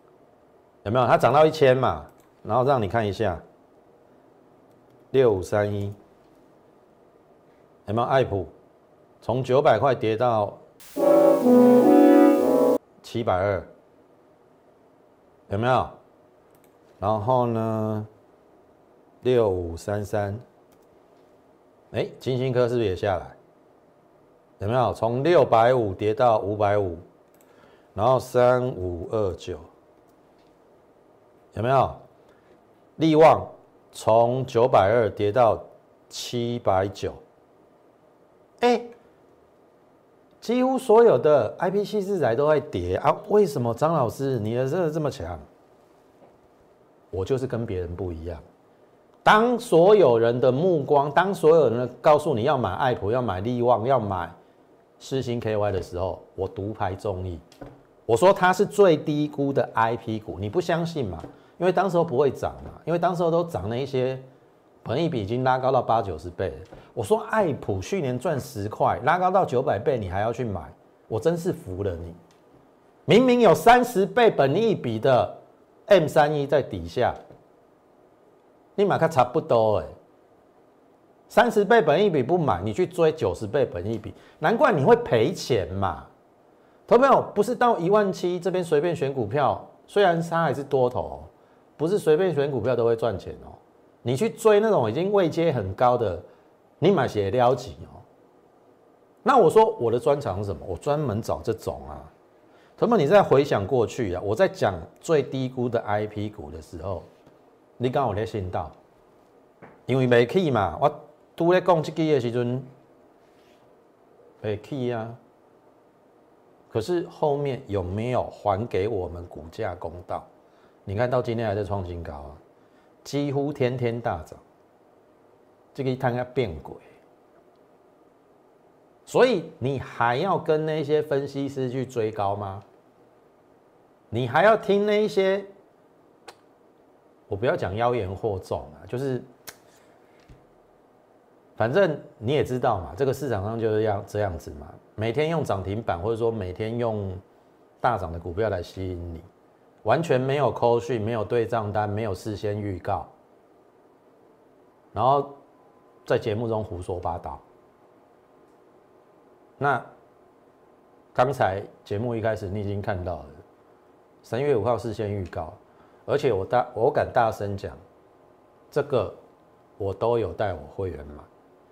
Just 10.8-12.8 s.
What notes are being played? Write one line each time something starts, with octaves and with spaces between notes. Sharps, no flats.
E3 F#3 C#4 E4 G4 D5
C#3 E3 A3 B3
B3 C#4 D4 E4 F#4
E2 C4 C#4 D#4 A4 B4